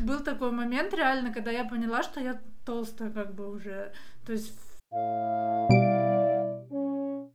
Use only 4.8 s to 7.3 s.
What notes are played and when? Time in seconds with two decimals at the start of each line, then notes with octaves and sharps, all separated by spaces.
4.93 A2 F5
5.69 B2 G3 E4 D5 D7
6.71 C#4